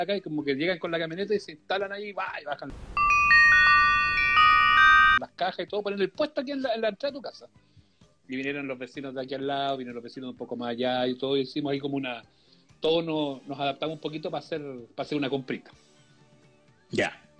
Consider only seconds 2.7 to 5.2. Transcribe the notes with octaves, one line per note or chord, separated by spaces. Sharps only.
D6
D#7
A#6
F#6
D6
D7
D#6
G6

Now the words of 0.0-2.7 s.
acá y como que llegan con la camioneta y se instalan ahí, va, y bajan